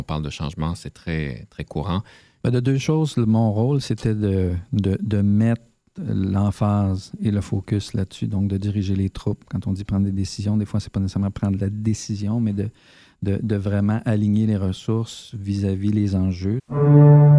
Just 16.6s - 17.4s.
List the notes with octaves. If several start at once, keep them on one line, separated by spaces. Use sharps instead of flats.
D3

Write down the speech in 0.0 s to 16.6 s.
On parle de changement, c'est très, très courant. Ben, de deux choses, mon rôle, c'était de, de, de, mettre l'emphase et le focus là-dessus, donc de diriger les troupes. Quand on dit prendre des décisions, des fois, c'est pas nécessairement prendre la décision, mais de, de, de vraiment aligner les ressources vis-à-vis les enjeux.